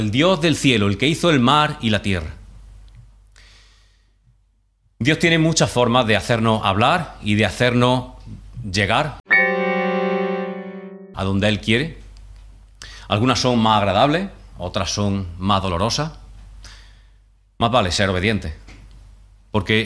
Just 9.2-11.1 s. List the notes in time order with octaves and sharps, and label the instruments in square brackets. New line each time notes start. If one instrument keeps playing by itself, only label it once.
[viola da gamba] F#3 G3 [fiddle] G4 C5 [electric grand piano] A6 A#6 C#7